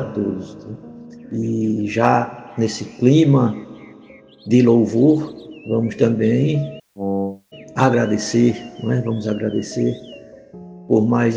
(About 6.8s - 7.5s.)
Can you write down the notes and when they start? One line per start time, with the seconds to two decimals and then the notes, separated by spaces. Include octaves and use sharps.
6.99 G2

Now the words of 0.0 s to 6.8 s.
todos. Né? E já nesse clima de louvor, vamos também